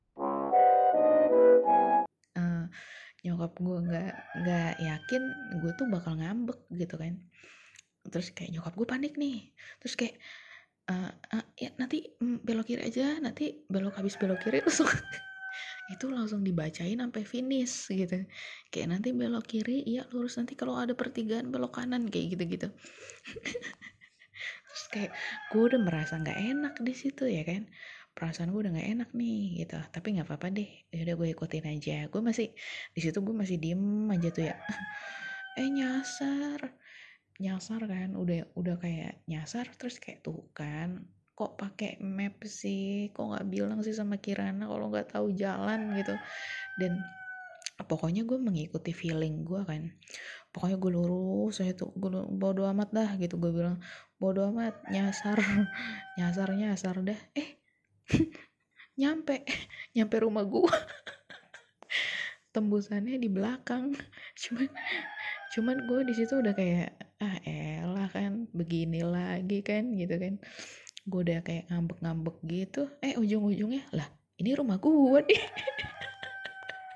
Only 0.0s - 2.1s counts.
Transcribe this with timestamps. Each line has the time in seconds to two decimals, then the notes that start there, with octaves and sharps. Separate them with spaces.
0.19 C#2
0.51 G4 B4 C5 D5 D#5 F#5
0.93 A#1 B2 D4 D#4 C5 D#5
1.29 A#3 C#4 E4 G4 B4
1.65 C2 C3 G3 B3 E4 G#5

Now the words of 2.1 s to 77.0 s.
uh, nyokap gue nggak nggak yakin gue tuh bakal ngambek gitu kan. Terus kayak nyokap gue panik nih. Terus kayak uh, uh, ya nanti mm, belok kiri aja nanti belok habis belok kiri. Langsung itu langsung dibacain sampai finish gitu. Kayak nanti belok kiri iya lurus. Nanti kalau ada pertigaan belok kanan kayak gitu gitu terus kayak gue udah merasa nggak enak di situ ya kan. Perasaan gue udah gak enak nih gitu. Tapi nggak apa-apa deh ya udah gue ikutin aja. Gue masih di situ gue masih diem aja tuh ya. Eh nyasar. Nyasar kan udah udah kayak nyasar terus kayak tuh kan kok pakai map sih? Kok nggak bilang sih sama Kirana kalau nggak tahu jalan gitu? Dan pokoknya gue mengikuti feeling gue kan. Pokoknya gue lurus saya tuh gue bodo amat dah gitu gue bilang. Bodo amat nyasar nyasar nyasar dah eh nyampe nyampe rumah gua tembusannya di belakang. Cuman cuman gue di situ udah kayak ah elah kan begini lagi kan gitu kan gue udah kayak ngambek-ngambek gitu. Eh ujung-ujungnya lah ini rumah gue nih.